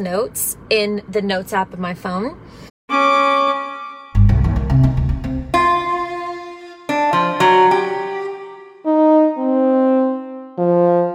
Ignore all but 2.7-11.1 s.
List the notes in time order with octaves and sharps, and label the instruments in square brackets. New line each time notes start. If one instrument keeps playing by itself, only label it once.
[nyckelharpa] C#4 D6
[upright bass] G1
B1
D#2
D#3
C3
D#4
D2
D#4
C4
[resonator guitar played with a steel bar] F4
D4
F3
F#3
G4
[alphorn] D#4
C4
F3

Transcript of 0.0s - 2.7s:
notes in the notes app of my phone.